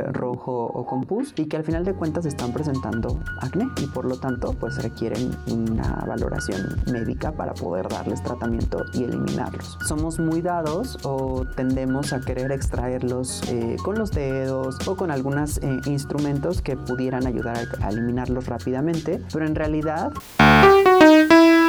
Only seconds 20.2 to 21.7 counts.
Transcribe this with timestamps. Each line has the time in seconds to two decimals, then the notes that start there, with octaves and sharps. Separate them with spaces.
20.39 D2
20.63 G4
20.86 F#4
21.01 D#4
21.30 E4